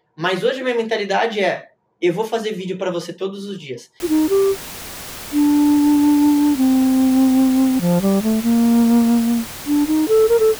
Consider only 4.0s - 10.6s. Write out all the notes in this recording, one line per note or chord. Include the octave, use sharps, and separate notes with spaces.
F4
D#4
G4
D4
C4
F3
G3
A3
A#3
D4
D#4
A4
A#4
A4